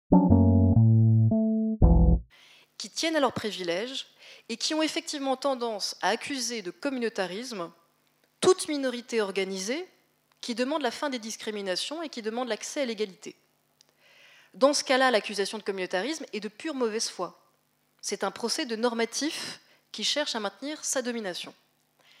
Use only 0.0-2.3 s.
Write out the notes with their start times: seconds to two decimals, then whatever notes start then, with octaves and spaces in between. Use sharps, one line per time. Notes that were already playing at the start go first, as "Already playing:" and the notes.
0.12 F3 F#3 C#4 D4
0.29 F#2 A3 A#3 C#4
0.76 A2
1.31 A3
1.82 E1 A#1 E3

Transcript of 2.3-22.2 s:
qui tiennent à leurs privilèges et qui ont effectivement tendance à accuser de communautarisme toute minorité organisée qui demande la fin des discriminations et qui demande l'accès à l'égalité. Dans ce cas-là, l'accusation de communautarisme est de pure mauvaise foi. C'est un procès de normatif qui cherche à maintenir sa domination.